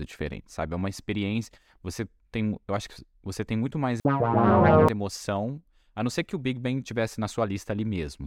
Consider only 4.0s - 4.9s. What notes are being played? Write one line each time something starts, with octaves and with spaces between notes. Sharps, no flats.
C#3
A#2
G#2
G#2
F#2
D#3